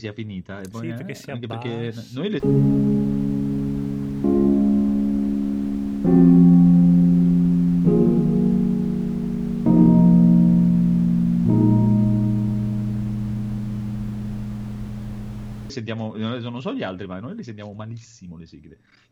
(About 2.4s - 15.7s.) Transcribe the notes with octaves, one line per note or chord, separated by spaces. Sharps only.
C#3 G#3 C#4 G#4
G#3 C#4 F4
F3 C4 F#4
D#3 F#3 A#3 F4 G#4
C3 F3 A#3 D#4
A#2 G#3 D#4